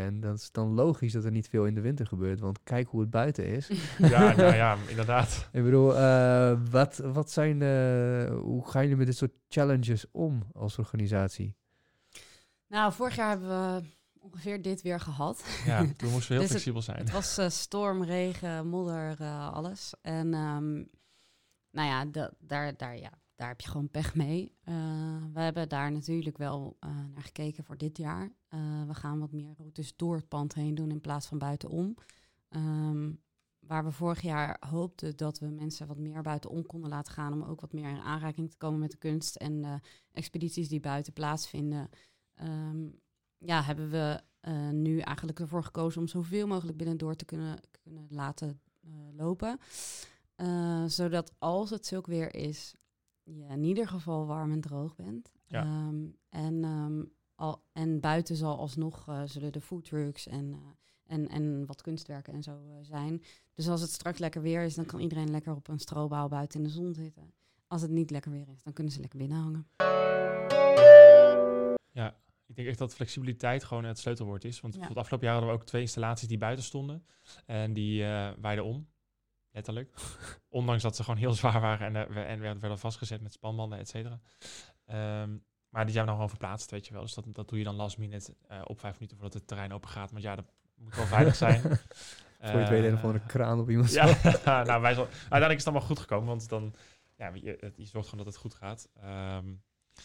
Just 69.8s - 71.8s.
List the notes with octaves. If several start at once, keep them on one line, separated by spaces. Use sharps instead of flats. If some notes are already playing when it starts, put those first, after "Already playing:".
Already playing: D3 F#3 A3 F#4
C#4
B2 G3 B3 D4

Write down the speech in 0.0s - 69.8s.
En dan is het dan logisch dat er niet veel in de winter gebeurt, want kijk hoe het buiten is. ja, nou ja, inderdaad. Ik bedoel, uh, wat, wat zijn, uh, hoe gaan jullie met dit soort challenges om als organisatie? Nou, vorig jaar hebben we ongeveer dit weer gehad. Ja, toen moesten we heel dus flexibel zijn. Het, was uh, storm, regen, modder, uh, alles. En um, nou ja, de, daar, daar, ja, daar heb je gewoon pech mee. Uh, we hebben daar natuurlijk wel naar gekeken voor dit jaar. we gaan wat meer routes door het pand heen doen in plaats van buitenom. Um, waar we vorig jaar hoopten dat we mensen wat meer buitenom konden laten gaan... om ook wat meer in aanraking te komen met de kunst en de expedities die buiten plaatsvinden... Um, ja, hebben we uh, nu eigenlijk ervoor gekozen om zoveel mogelijk binnendoor te kunnen, kunnen laten uh, lopen. Uh, zodat als het zulk weer is, je in ieder geval warm en droog bent. Ja. Um, en, um, al, en buiten zal alsnog zullen de foodtrucks en, en, en wat kunstwerken en zo zijn. Dus als het straks lekker weer is, dan kan iedereen lekker op een strobouw buiten in de zon zitten. als het niet lekker weer is, dan kunnen ze lekker binnen hangen.